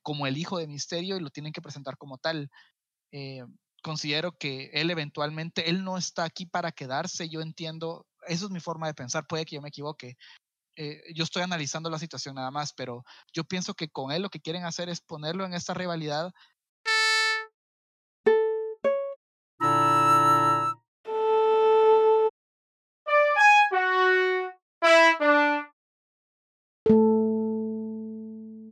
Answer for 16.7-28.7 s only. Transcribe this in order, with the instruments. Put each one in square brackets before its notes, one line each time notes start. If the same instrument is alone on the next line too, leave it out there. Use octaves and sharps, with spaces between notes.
[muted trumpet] A4
[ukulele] A4
C#5
[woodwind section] A#2 D3 D4 E4 A#5 E6
[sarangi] A4
[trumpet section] D5
G#5
F#4
E4
D4
[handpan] A3 A4